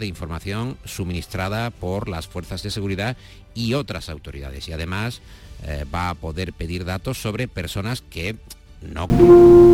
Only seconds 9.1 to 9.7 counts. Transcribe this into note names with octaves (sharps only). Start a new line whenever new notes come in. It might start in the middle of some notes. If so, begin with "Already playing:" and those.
Already playing: C3 F3 A#3
F4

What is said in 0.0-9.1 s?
de información suministrada por las fuerzas de seguridad y otras autoridades. Y además eh, va a poder pedir datos sobre personas que no